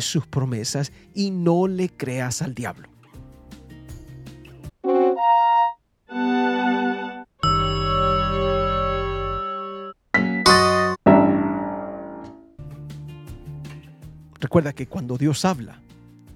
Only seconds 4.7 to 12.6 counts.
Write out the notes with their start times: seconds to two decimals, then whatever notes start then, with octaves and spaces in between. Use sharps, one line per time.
4.84 C4 C#4 F#4
5.17 F5 A#5
6.12 G3 B3 F#5 A5
7.43 F#1 D#3 G3 C#5 E6
10.14 F#3 A#3 C#4 B6
10.46 F#2 F#3 F#4 C5 D#5 C6 A6
11.06 A1 G2 D4 E5 A#5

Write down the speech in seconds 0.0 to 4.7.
sus promesas y no le creas al diablo.